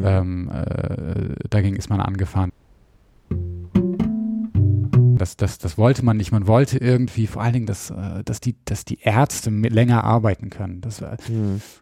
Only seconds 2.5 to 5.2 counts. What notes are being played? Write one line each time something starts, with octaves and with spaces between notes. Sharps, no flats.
F2
F#3 F4
A3 B3
G2 B2
B2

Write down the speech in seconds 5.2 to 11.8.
Das, das, das wollte man nicht. Man wollte irgendwie vor allen Dingen, dass, äh, dass, die, dass die Ärzte länger arbeiten können. Das war, mhm.